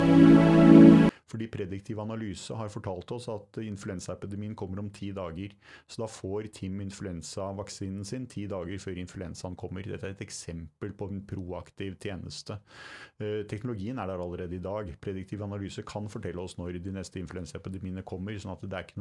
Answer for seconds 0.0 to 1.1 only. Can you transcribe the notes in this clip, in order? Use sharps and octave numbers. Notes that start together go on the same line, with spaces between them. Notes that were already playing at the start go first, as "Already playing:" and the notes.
Already playing: G2 E3 C#4 E4
A3 C#4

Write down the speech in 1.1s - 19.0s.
fordi prediktiv analyse har fortalt oss at influensaepidemien kommer om ti dager. Så da får Tim influensavaksinen sin ti dager før influensaen kommer. Dette er et eksempel på en proaktiv tjeneste. Eh, Teknologien er der allerede i dag. Prediktiv analyse kan fortelle oss når de neste influensaepidemiene kommer, sånn at det er ikke